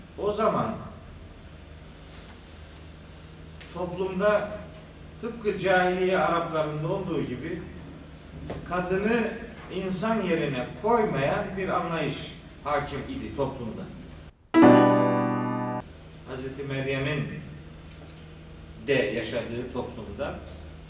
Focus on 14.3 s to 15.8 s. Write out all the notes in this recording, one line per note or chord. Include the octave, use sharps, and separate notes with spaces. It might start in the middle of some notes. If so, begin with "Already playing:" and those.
E4
B2 G3 B3 D4